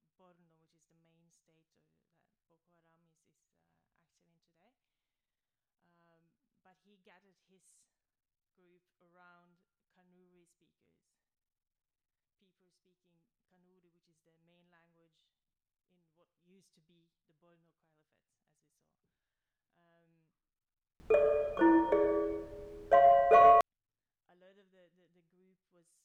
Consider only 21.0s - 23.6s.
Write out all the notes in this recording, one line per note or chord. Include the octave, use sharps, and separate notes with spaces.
A4 D5
E4 C5 D6
G#4 D5
C#5 F5 C6
A4 C5 D5 F5 C#6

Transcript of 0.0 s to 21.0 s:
Borno, which is the main state that Boko Haram is is uh, active in today. Um, but he gathered his group around Kanuri speakers, people speaking Kanuri, which is the main language in what used to be the Borno Caliphate, as we saw. Um,